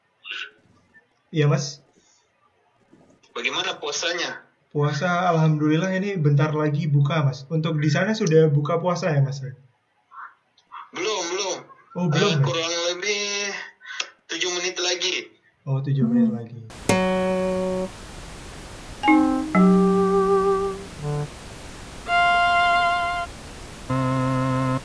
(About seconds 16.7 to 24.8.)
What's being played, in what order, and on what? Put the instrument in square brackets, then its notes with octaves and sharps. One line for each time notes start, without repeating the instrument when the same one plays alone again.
[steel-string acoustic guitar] F#3
[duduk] C4 [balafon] D#4 G#5
[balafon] F#3 [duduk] G4
[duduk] D3
[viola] F5 C6
[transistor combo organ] C3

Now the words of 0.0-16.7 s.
Iya Mas. Bagaimana puasanya? Puasa alhamdulillah ini bentar lagi buka Mas. Untuk di sana sudah buka puasa ya Mas? Belum, belum. Oh belum ya? kurang lebih tujuh menit lagi. Oh tujuh menit lagi.